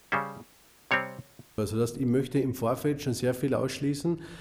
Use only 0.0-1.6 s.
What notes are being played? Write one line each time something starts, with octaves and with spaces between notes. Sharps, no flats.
C#3 G3 C#4 C5
C3 G3 C4 C#5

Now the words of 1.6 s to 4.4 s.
Also das, ich möchte im Vorfeld schon sehr viel ausschließen,